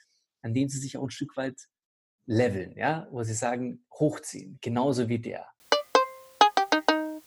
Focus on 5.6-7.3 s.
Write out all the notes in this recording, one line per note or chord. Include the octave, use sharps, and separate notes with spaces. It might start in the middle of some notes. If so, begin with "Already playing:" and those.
D5
C5
G#4
G4
D#4
D#4